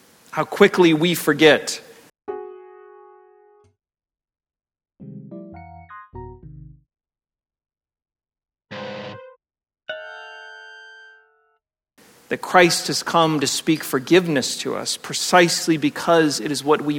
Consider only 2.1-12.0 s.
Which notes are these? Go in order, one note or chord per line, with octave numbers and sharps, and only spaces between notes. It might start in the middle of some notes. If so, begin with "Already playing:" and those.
F#4 G#4
C3 D#3 G3 G#3 C4
F3 G3 A3 E4 D5
F2 E3 F5 F#5 A#5 C#7
C6 D#6 F#6 G#6 A#6
G1 F2 B2 B3 F#4 A#5
A1 C3 D#3
C2 G#2 B4 C5
A4 D#5 F5 F#5 G6